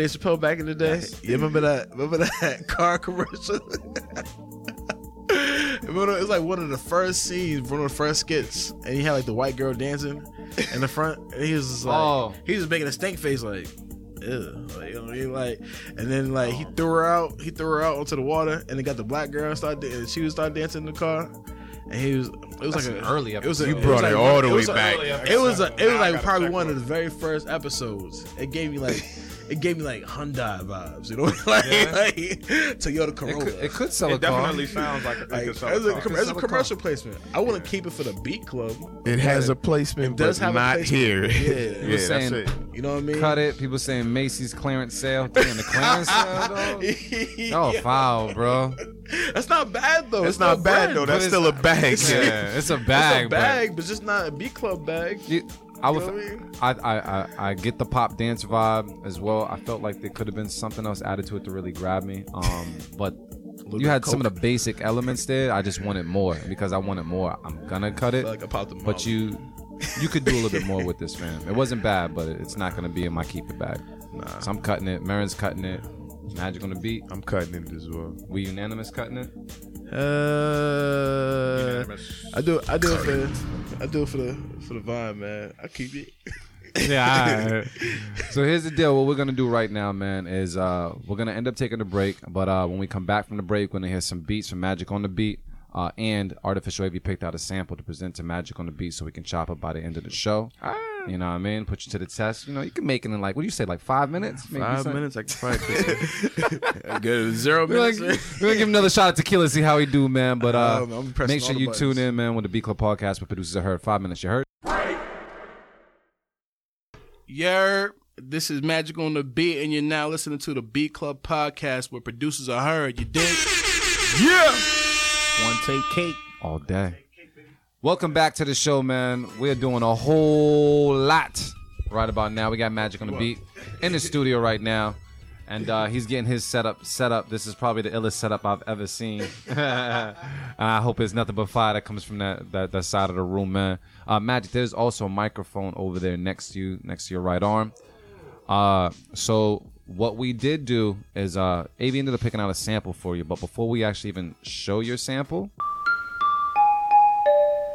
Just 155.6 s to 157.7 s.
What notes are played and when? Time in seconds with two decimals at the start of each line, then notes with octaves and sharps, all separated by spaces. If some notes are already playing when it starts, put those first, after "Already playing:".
Already playing: D6
155.86 F6
156.21 D6
156.56 G#5
156.91 G#5
157.26 D5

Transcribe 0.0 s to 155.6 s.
Dave Chappelle back in the day. You remember that? Remember that car commercial? Remember, it was like one of the first scenes, one of the first skits, and he had like the white girl dancing in the front, and he was just like, Oh. he was making a stink face, like, ew, like, you know what I mean? Like, and then like he threw her out, he threw her out onto the water, and then got the black girl and started, and she was started dancing in the car, and he was, it was That's like an a, early It was a, episode. it You brought was it like all one- the it way was a- back. It was, a, it was like probably one one. of the very first episodes. It gave me like. It gave me like Hyundai vibes, you know, like, like Toyota It Corolla. could, it could sell it a car. definitely sounds like it Like, could as sell a, a com- car. as a commercial placement, I want to keep it for the Beat Club. It has a placement, it does but have a not placement. here. Yeah. yeah, He that's saying- it. You know what I mean? Cut it. People saying Macy's clearance sale. Damn, the clearance sale, though. Oh, Yeah. foul, bro. That's not bad though. It's not bad bread, though. That's still a bag. Yeah, it's a It's bag. a bag, but, just not a Beat Club bag. But you, I would. You know what I? I, I, I, get the pop dance vibe as well. I felt like there could have been something else added to it to really grab me. Um, but you had some of the basic elements there. I just wanted more because I wanted more. I'm gonna cut it. Like I popped them. But you, you could do a little bit more with this, man. It wasn't bad, but it's not gonna be in my keep it bag. Nah. So I'm cutting it. Marin's cutting it. Magic on the beat. I'm cutting it as well. We unanimous cutting it. Uh, I do. I do it for. I do it for the for the vibe, man. I keep it. Yeah. so here's the deal. What we're gonna do right now, man, is uh we're gonna end up taking a break. But uh when we come back from the break, we're gonna hear some beats from Magic on the Beat. Uh, and Artificial AV picked out a sample to present to Magic on the Beat so we can chop it by the end of the show. You know what I mean? Put you to the test. You know, you can make it in like, what do you say, like five minutes? Maybe Five something? minutes. I can probably good. Zero We're minutes. gonna, we're gonna give him another shot at tequila, see how he do, man. But uh, Um, I'm pressing make sure the you buttons. tune in, man, with the Beat Club podcast with producers. I heard five minutes. You heard? Yer, this is Magic on the Beat, and you're now listening to the Beat Club podcast where producers are heard. You dig? Yeah. One take cake. all day. Welcome back to the show, man. We're doing a whole lot right about now. We got Magic on the beat in the studio right now, and uh, he's getting his setup set up. This is probably the illest setup I've ever seen. I hope it's nothing but fire that comes from that that, that side of the room, man. Uh, Magic, there's also a microphone over there next to you, next to your right arm. Uh, so what we did do is uh, AV ended up picking out a sample for you. But before we actually even show your sample